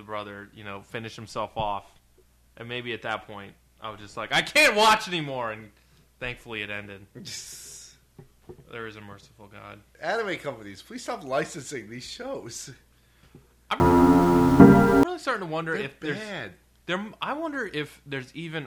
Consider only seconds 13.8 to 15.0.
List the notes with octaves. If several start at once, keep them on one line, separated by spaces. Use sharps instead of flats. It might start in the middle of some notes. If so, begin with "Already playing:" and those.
Already playing: F2 C#3 F3
C#3 G3 A#3